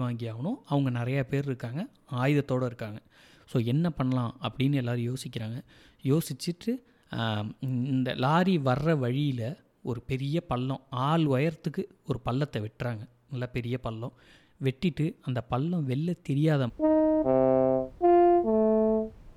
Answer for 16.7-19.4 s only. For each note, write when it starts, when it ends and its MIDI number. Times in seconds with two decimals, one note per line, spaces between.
16.81 17.20 63
17.25 17.82 48
18.02 18.39 65
18.45 19.02 57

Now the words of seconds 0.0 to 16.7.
வாங்கி ஆகணும். அவங்க நிறையா பேர் இருக்காங்க ஆயுதத்தோடு இருக்காங்க. ஸோ என்ன பண்ணலாம் அப்படின்னு எல்லோரும் யோசிக்கிறாங்க. யோசிச்சுட்டு இந்த லாரி வர்ற வழியில் ஒரு பெரிய பள்ளம். ஆள் உயரத்துக்கு ஒரு பள்ளத்தை வெட்டுறாங்க. நல்லா பெரிய பள்ளம். வெட்டிட்டு அந்த பள்ளம் வெளில தெரியாத